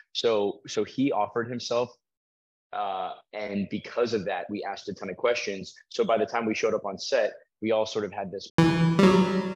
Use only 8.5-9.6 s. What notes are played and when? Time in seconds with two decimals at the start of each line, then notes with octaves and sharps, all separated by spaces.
8.58 E3
8.99 G3
9.03 F#3